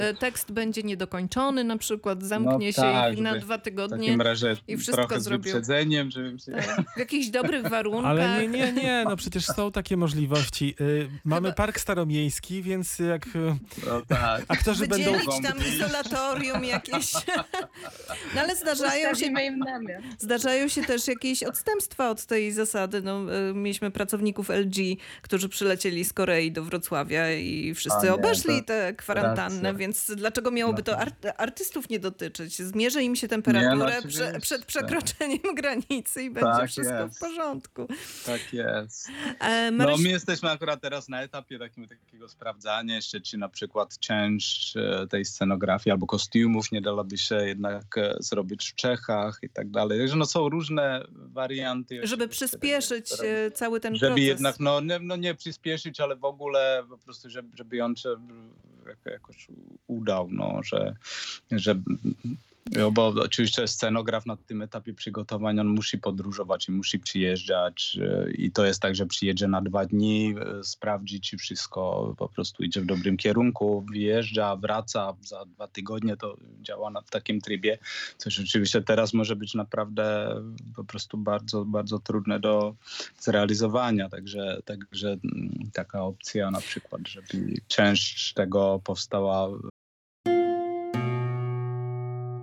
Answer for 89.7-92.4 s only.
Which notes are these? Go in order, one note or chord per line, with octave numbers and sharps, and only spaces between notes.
F4
B2